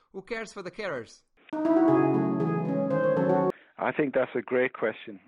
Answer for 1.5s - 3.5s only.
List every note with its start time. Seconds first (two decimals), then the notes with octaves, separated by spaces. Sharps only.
1.53 D#4
1.65 E4
1.76 F#4
1.88 C#3 G#4
2.14 F#3 A3
2.40 E3 G#4
2.65 G#3 C#4
2.90 D#3 C5
3.04 C#5
3.17 F#3 C#4 A4
3.29 F#4